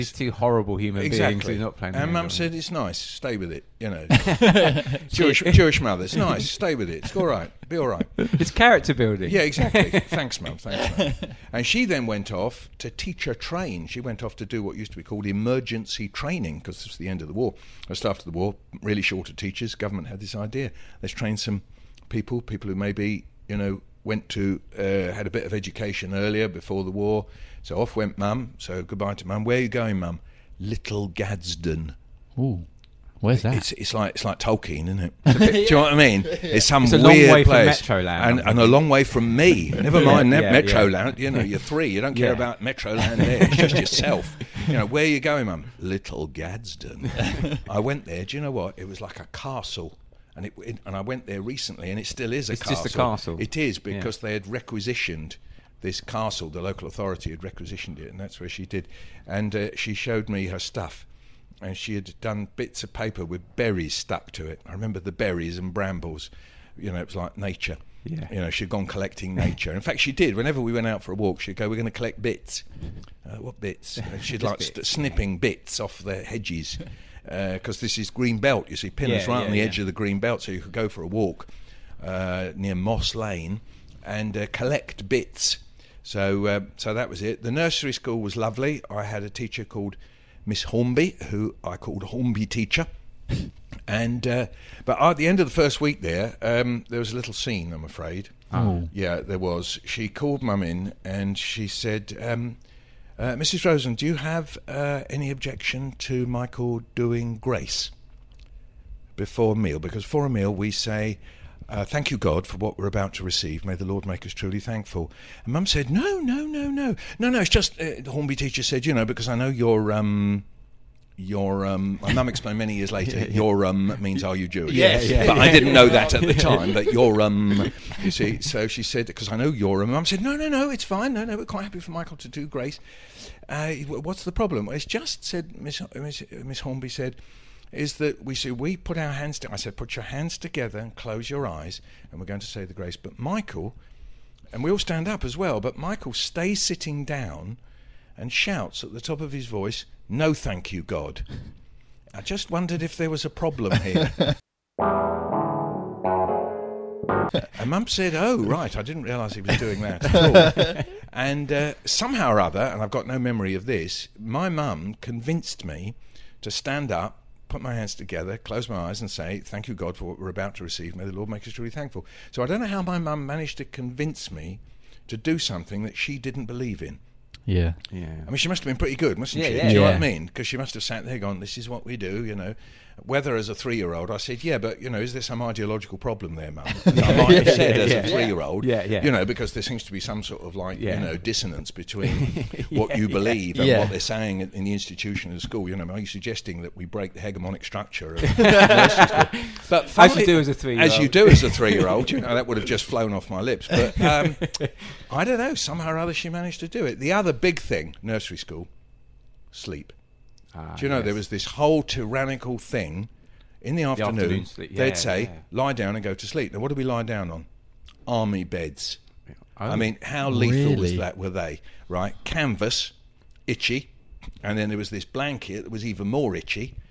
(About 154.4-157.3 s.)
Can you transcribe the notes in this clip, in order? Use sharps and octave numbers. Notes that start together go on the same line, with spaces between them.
E2 A2 G3 G#3
A2 D3 E3 G#3
F#3
F#2 F#4 E5
A3 G#4 A4 C5 D5 F5
G1 G2 F3 A#3 F#4 F#5